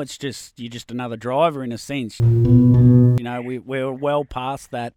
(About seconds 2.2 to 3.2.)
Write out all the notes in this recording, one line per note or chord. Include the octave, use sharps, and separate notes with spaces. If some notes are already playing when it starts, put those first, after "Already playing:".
Already playing: A#2
B2
B2